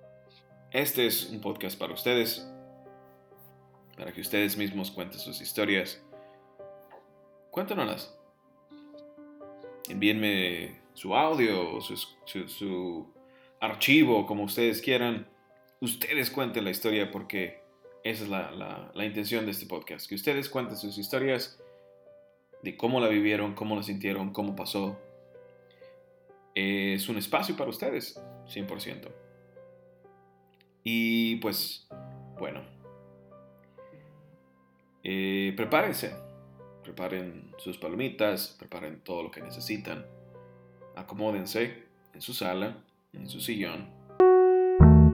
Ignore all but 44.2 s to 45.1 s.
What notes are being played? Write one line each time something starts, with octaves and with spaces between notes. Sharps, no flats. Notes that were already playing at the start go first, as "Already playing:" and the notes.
Already playing: F#4
D#2 D#3 F#3 A3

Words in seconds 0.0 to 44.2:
este es un podcast para ustedes, para que ustedes mismos cuenten sus historias. Cuéntanoslas. Envíenme su audio o su, archivo, como ustedes quieran. Ustedes cuenten la historia porque esa es la, la intención de este podcast. Que ustedes cuenten sus historias de cómo la vivieron, cómo la sintieron, cómo pasó. Es un espacio para ustedes, 100%. Y pues, bueno, eh, prepárense, preparen sus palomitas, preparen todo lo que necesitan, acomódense en su sala, en su sillón,